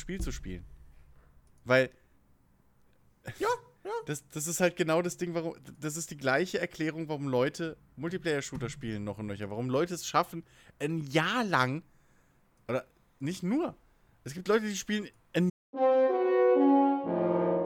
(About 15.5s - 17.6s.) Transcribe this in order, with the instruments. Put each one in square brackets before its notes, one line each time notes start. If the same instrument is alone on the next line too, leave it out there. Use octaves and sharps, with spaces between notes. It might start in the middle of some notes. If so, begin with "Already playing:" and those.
[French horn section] C4
F#4 B4
C#4
D#2 A2 F3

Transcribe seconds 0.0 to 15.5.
Spiel zu spielen. Weil Ja, das, das ist halt genau das Ding, warum, das ist die gleiche Erklärung, warum Leute Multiplayer-Shooter spielen noch und nöcher. Warum Leute es schaffen, ein Jahr lang, oder nicht nur, es gibt Leute, die spielen ein